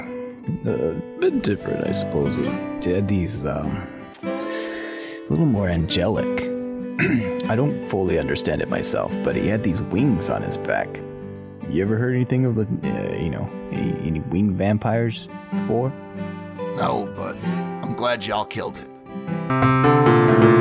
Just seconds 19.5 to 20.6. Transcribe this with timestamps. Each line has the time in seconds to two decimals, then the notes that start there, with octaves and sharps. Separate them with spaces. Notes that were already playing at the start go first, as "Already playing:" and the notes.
Already playing: C3
19.62 C3
19.84 D3
20.06 A#2
20.28 A2
20.42 A#2